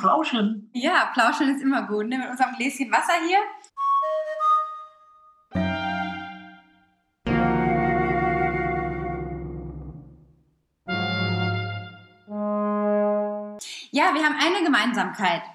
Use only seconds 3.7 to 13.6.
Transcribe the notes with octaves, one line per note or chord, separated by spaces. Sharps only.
C#6
D#5
D#5
D#6
F#2 F#3 D#4 E5 F5 G5
C2 D3 D#3 F3 A#3 F#4 F5
G#2 F3 F#3 F5
G#3